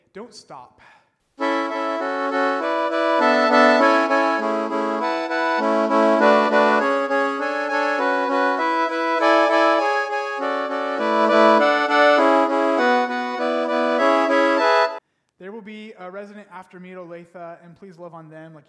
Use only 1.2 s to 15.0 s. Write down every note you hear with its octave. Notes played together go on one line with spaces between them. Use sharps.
C#4 E4 A4 E5
C#4 E4 A4 E5
C#4 F#4 A4
C#4 F#4 A4
E4 B4 D5
E4 B4 D5
B3 D4 A4 E5 A5
B3 D4 A4 E5 A5
C#4 E4 A4 C#5 G#5
C#4 E4 A4 C#5 G#5
A3 C#4 E4 G#4
A3 C#4 E4 G#4
E4 B4 F#5 A5
E4 B4 F#5 A5
A3 C#4 E4
A3 C#4 E4
A3 D4 F#4 B4 D5
A3 D4 F#4 B4 D5
C#4 G#4 C#5
C#4 G#4 C#5
D4 A4 C#5 G#5
D4 A4 C#5 G#5
C#4 F#4 B4
C#4 F#4 B4
E4 B4 E5
E4 B4 E5
E4 A4 D5 G#5
E4 A4 D5 G#5
G#4 C#5 G#5
G#4 C#5 G#5
C#4 F#4 A4 D5
C#4 F#4 A4 D5
A3 E4 B4 D5
A3 E4 B4 D5
D4 A4 D5 F#5
D4 A4 D5 F#5
C#4 E4 G#4
C#4 E4 G#4
B3 F#4 B4 F#5
B3 F#4 B4 F#5
B3 E4 B4 D5
B3 E4 B4 D5
C#4 E4 G#4 C#5 E5
C#4 E4 G#4 C#5 E5
G#4 B4 E5 A5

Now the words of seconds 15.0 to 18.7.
There will be a resident after me at Olathe, and please love on them like